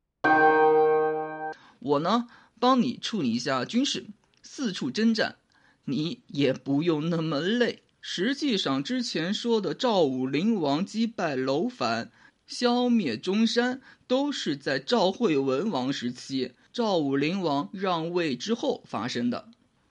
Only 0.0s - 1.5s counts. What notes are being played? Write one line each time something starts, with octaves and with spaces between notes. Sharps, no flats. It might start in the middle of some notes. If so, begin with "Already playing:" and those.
D#3 G5